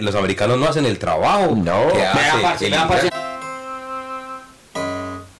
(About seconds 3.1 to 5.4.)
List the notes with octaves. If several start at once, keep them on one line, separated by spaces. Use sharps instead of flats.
C4 F4 E5
C5
F#2 G#3 D#5 B5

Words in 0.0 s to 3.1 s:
que los americanos no hacen el trabajo. No. que hace parce, inmigrante.